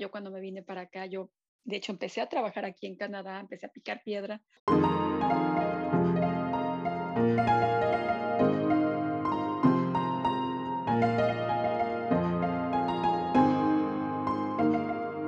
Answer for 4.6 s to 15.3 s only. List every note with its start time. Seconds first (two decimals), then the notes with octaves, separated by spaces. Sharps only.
4.68 F2 D#3 G#3 C6
4.84 A#5
5.21 G#5
5.30 F5
5.57 F5
5.61 D#5
5.92 F2 C3 F3 G#3
6.16 D#5
6.22 F5
6.53 A#5
6.85 F5
7.16 A#2 A#3
7.38 F5
7.47 G#5
7.62 F5
7.81 D#5
7.93 F5
8.09 F5
8.39 G#2 D#3 G#3 C4 D#5
8.70 F5
9.25 C6
9.32 A#5
9.63 C3 F3 C4 C6
9.95 A#5
10.25 A#5
10.87 A#2 G#5
10.90 A#3
11.02 F5
11.18 D#5
11.29 F5
11.49 G#5
11.64 F5
11.79 F5
12.11 F2 F3 C4 D#5
12.42 F5
12.73 G#5
12.88 A#5
13.04 G#5
13.35 G#2 D#3 C4 G#5
14.27 C6
14.58 G#2 D#3 A#3 F5
14.74 F5
14.89 F5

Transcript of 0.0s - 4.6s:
Yo cuando me vine para acá, yo de hecho empecé a trabajar aquí en Canadá, empecé a picar piedra,